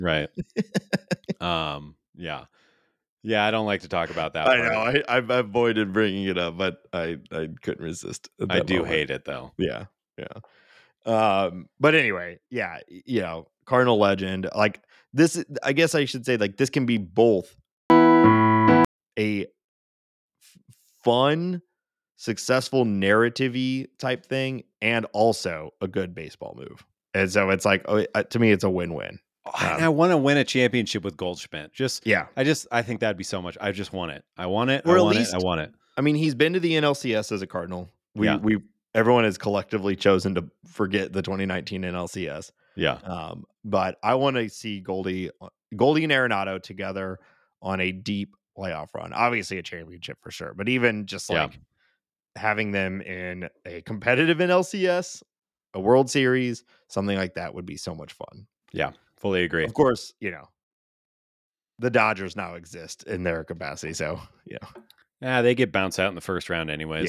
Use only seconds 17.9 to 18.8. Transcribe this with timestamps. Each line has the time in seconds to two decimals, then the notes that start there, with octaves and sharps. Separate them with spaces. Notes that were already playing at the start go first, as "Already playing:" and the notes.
Already playing: E3 B3 E4 B5
18.24 A2
18.68 E3 B3 E4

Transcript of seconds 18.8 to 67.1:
a f- fun, successful narrative type thing, and also a good baseball move. And so it's like, oh, uh, to me, it's a win-win. I, Um, I want to win a championship with Goldschmidt. Just Yeah, I just I think that'd be so much. I just want it. I want it. Or I at want least- it. I want it. I mean, he's been to the NLCS as a Cardinal. We Yeah. we everyone has collectively chosen to forget the 2019 NLCS. Yeah. Um, but I want to see Goldie, Goldie and Arenado together on a deep playoff run. Obviously, a championship for sure, but even just Yeah. like having them in a competitive NLCS, a World Series, something like that would be so much fun. Yeah, fully agree. Of course, you know the Dodgers now exist in their capacity, so yeah, Yeah, they get bounced out in the first round anyways.